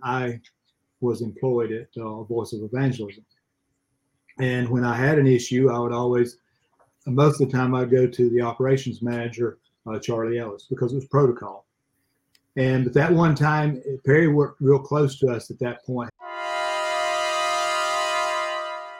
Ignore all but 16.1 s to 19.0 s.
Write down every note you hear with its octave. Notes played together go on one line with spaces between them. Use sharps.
F4 G4 D#5 F5 B5